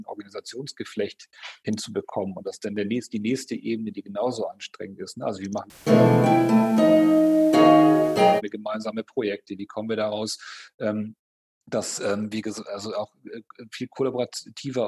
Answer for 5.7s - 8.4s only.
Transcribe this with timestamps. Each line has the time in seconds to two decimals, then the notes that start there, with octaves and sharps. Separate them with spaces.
5.86 B2 D3 E3 F3 G#3 A3
6.24 E4 G5
6.49 A3
6.77 F3 D#4 D#5
7.53 D#2 D#4 F#4 G#4 D#5 F5
8.16 F#3 G#4 D#5 G5 A#5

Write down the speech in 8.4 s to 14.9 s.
wir gemeinsame Projekte, wie kommen wir daraus, ähm, dass ähm, wie gesagt, also auch äh, viel kollaborativer